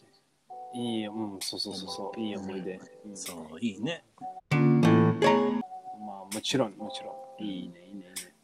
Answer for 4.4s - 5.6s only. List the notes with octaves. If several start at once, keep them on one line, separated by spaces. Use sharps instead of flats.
D3 A#3 C#4 F4
A2 E3
A3 B3 G#4 C#5 A#5